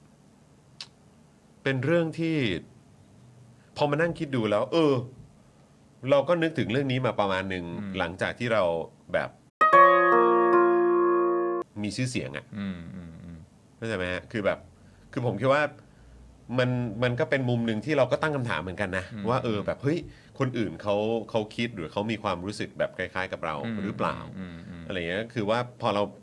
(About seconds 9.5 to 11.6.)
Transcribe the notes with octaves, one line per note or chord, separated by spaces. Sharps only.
D#5
F3 C#5
A#3
F4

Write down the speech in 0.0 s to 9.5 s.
เป็นเรื่องที่พอมานั่งคิดดูแล้ว เออเราก็นึกถึงเรื่องนี้มาประมาณหนึ่งอืม หลังจากที่เราแบบ